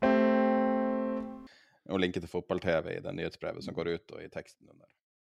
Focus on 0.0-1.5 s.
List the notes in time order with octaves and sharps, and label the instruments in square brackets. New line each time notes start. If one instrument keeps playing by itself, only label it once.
[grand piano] A3 C4 G4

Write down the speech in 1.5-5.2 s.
og linke til fotball-TV i det nyhetsbrevet som går ut, og i teksten under.